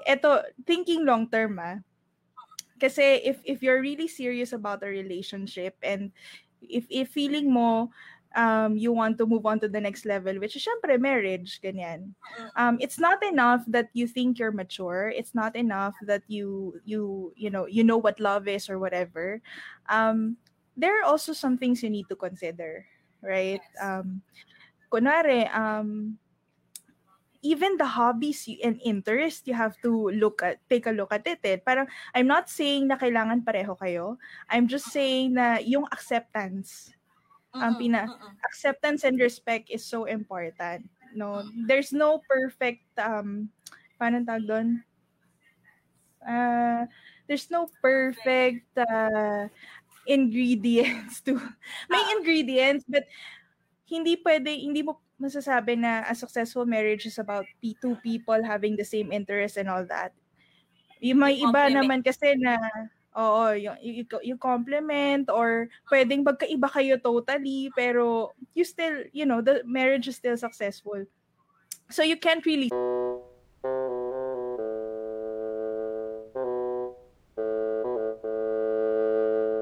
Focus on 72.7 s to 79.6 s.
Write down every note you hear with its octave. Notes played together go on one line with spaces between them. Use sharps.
B2
C3
B2
C3
B2
A2
C3
B2
A2
B2
A2
A2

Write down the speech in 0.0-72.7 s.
ito thinking long term ah. Kasi if if you're really serious about a relationship and if if feeling mo um, you want to move on to the next level, which is syempre marriage, ganyan. Um, it's not enough that you think you're mature. It's not enough that you you you know you know what love is or whatever. Um, there are also some things you need to consider, right? Yes. Um, kunwari, um, even the hobbies and interest, you have to look at, take a look at it. Eh. Parang, I'm not saying na kailangan pareho kayo. I'm just saying na yung acceptance, mm-hmm, ang pina, mm-hmm. acceptance and respect is so important. No, there's no perfect, um, paano tag doon? Uh, there's no perfect uh, ingredients to, may ah. ingredients, but hindi pwede, hindi mo masasabi na a successful marriage is about two people having the same interests and all that. Yung may iba naman kasi na, oo, yung, yung, yung compliment or pwedeng magkaiba kayo totally, pero you still, you know, the marriage is still successful. So you can't really